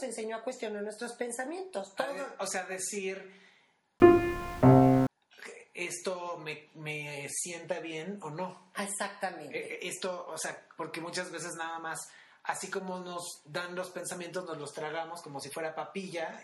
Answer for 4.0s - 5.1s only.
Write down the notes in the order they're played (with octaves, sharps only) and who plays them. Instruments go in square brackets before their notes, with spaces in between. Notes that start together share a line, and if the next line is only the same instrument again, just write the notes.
[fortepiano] F4
C2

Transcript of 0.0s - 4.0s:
enseñó a cuestionar nuestros pensamientos. Todo, O sea, decir,